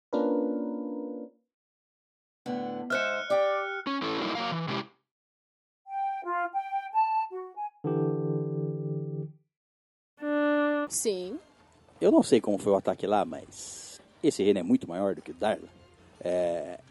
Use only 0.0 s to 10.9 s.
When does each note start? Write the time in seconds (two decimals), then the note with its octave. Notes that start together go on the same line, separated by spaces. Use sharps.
0.13 A#3 C#4 D4 F4 A#4 B4
2.46 A2 D3 B3
2.90 G#2 C5 E5 F6 F#6 C#7
3.30 G4 D5 G5
3.87 C#4
4.02 A3 C#4 E4 A4
4.19 F#3 G3 A#3 D#4 E4
4.35 F#3 A#3 A#4 F5
4.51 E3
4.68 C3 G#3 C#4 E4 G4
5.87 G5
6.24 F4
6.53 G5
6.93 A5
7.32 F#4
7.56 G#5
7.84 D3 E3 G4
10.22 D4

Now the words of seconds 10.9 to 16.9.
Sim. eu não sei como foi o ataque lá, mas esse reino é muito maior do que o Darla. É,